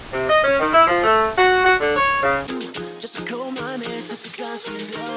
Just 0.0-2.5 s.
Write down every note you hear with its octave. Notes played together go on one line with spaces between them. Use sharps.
C3
D#5
C#4
D#3
E4
F3
A3
F#4
F#4
D3
C#5
C#3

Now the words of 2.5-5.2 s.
，Just call my name，这是专属的